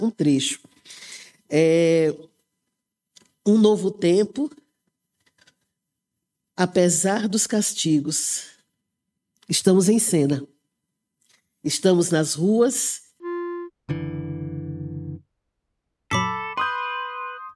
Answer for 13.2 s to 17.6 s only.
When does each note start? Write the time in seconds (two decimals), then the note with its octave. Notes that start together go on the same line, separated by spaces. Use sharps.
13.22 F4
13.89 F#1 D3 E3
16.11 F#2 A#2 F#3 A4 B5 D6 B6
16.57 B4 C6 D#6 G6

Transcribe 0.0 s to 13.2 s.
um trecho. É, um novo tempo, apesar dos castigos, estamos em cena. Estamos nas ruas